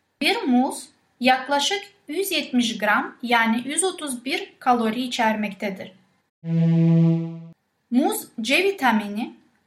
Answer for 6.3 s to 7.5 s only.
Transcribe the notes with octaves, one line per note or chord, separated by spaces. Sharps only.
E3